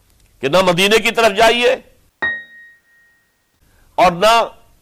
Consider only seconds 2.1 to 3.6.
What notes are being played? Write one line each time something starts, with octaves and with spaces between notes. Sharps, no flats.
A#6